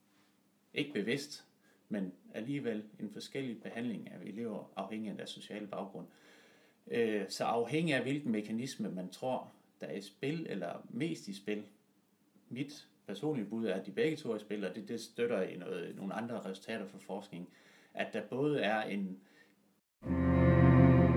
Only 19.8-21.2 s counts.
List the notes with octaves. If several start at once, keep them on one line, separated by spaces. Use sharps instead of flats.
E2 C3 F3